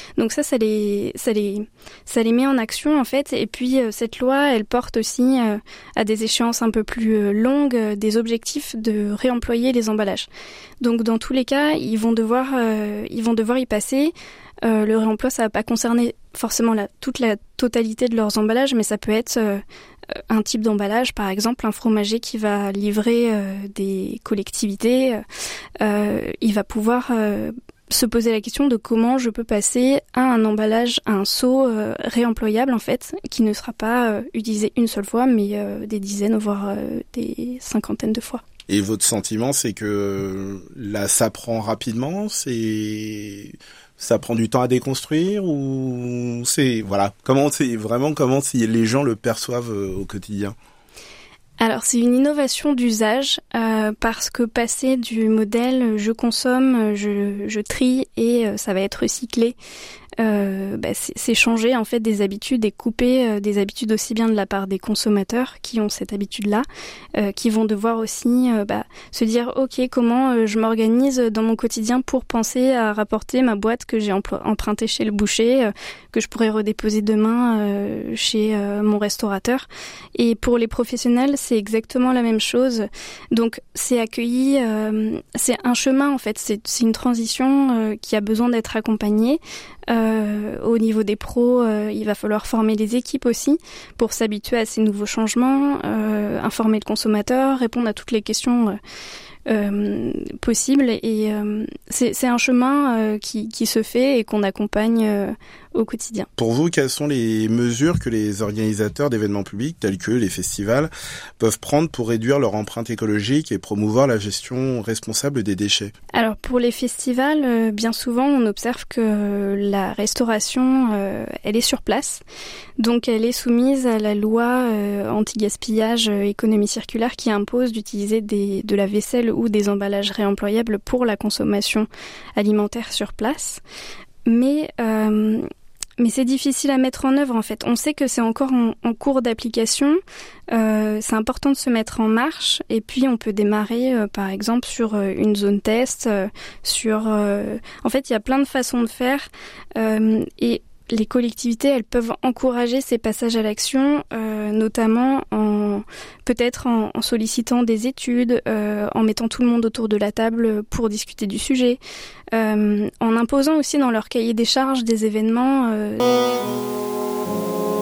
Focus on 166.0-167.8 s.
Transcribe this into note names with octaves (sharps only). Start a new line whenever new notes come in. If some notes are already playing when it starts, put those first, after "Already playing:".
Already playing: B2 A#3 B3
B2 G#3
F#2 F3 G#3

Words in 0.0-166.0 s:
Donc ça, ça les, ça les, ça les met en action en fait. Et puis cette loi, elle porte aussi à des échéances un peu plus longues des objectifs de réemployer les emballages. Donc dans tous les cas, ils vont devoir, ils vont devoir y passer. Le réemploi, ça va pas concerner forcément toute la totalité de leurs emballages, mais ça peut être euh, un type d'emballage, par exemple un fromager qui va livrer euh, des collectivités, il va pouvoir se poser la question de comment je peux passer à un emballage, à un seau réemployable en fait, qui ne sera pas utilisé une seule fois, mais des dizaines, voire des cinquantaines de fois. Et votre sentiment, c'est que là, ça prend rapidement, c'est ça prend du temps à déconstruire ou c'est voilà comment c'est vraiment comment si les gens le perçoivent au quotidien? Alors c'est une innovation d'usage euh, parce que passer du modèle je consomme, je, je trie et euh, ça va être recyclé euh, bah, c'est changer en fait des habitudes et couper euh, des habitudes aussi bien de la part des consommateurs qui ont cette habitude-là, euh, qui vont devoir aussi euh, bah, se dire ok comment je m'organise dans mon quotidien pour penser à rapporter ma boîte que j'ai empruntée chez le boucher, que je pourrais redéposer demain chez mon restaurateur. Et pour les professionnels c'est exactement la même chose. Donc c'est accueilli, c'est un chemin en fait, c'est une transition qui a besoin d'être accompagnée. Euh, au niveau des pros, euh, il va falloir former les équipes aussi pour s'habituer à ces nouveaux changements, euh, informer le consommateur, répondre à toutes les questions euh, possibles. Et c'est un chemin qui, qui, se fait et qu'on accompagne au quotidien. Pour vous, quelles sont les mesures que les organisateurs d'événements publics, tels que les festivals, peuvent prendre pour réduire leur empreinte écologique et promouvoir la gestion responsable des déchets? Alors pour les festivals, euh, bien souvent, on observe que la restauration, euh, elle est sur place, donc elle est soumise à la loi euh, anti-gaspillage économie circulaire qui impose d'utiliser de la vaisselle ou des emballages réemployables pour la consommation alimentaire sur place. Mais mais c'est difficile à mettre en œuvre en fait. On sait que c'est encore en, cours d'application. Euh, c'est important de se mettre en marche et puis on peut démarrer euh, par exemple sur euh, une zone test, sur. en fait, il y a plein de façons de faire et les collectivités, elles peuvent encourager ces passages à l'action, notamment en peut-être en, sollicitant des études, euh, en mettant tout le monde autour de la table pour discuter du sujet, euh, en imposant aussi dans leur cahier des charges des événements,